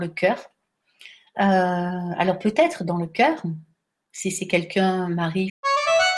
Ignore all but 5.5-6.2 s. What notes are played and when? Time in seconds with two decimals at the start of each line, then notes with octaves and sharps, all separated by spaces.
5.64 C#5
5.76 D5
5.87 E5
5.99 F#5